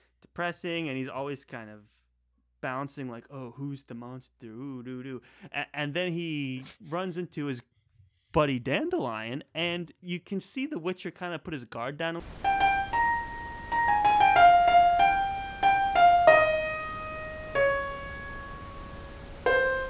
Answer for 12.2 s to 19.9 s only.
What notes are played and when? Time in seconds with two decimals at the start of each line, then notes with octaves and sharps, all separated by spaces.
12.44 G5
12.60 G5
12.93 A#5
13.72 A#5
13.88 G#5
14.05 G#5
14.20 G5
14.36 F5
14.68 F5
14.99 G5
15.63 G5
15.95 F5
16.27 D#5
17.55 C#5
19.46 C5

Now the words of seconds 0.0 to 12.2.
depressing and he's always kind of bouncing like, "Oh, who's the monster?" Ooh, doo, doo. And then he runs into his buddy Dandelion, and you can see the Witcher kind of put his guard down a